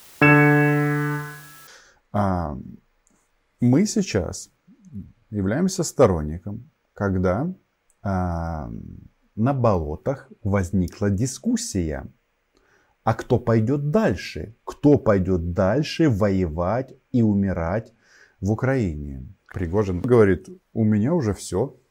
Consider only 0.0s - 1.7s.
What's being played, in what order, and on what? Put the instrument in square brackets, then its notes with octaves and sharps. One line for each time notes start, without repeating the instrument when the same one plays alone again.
[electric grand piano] D3 E6 G#6 C#7 E7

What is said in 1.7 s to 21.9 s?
мы сейчас являемся сторонником, когда на болотах возникла дискуссия. А кто пойдет дальше? Кто пойдет дальше воевать и умирать в Украине? Пригожин говорит, у меня уже все.